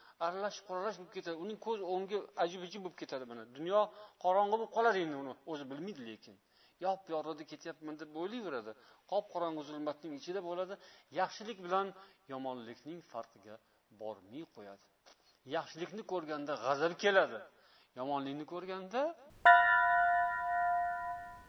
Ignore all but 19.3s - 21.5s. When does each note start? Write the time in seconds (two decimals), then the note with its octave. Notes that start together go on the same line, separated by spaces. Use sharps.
19.45 F5 B5 F6 F#6 A6 A#6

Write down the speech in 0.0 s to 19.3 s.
Aralashib qoralash bo'lib ketadi. Uning ko'z o'ngi ajib ijib bo'lib ketadi mana. Dunyo qorong'i bo'lib qoladi endi uni. O'zi bilmaydi lekin yop yorug'da ketyapman deb o'ylayveradi. Qop qorong'i zulmatning ichida bo'ladi. Yaxshilik bilan yomonlikning farqiga bormay qo'yadi. Yaxshilikni ko'rganda g'azab keladi. Yomonlikni ko'rganda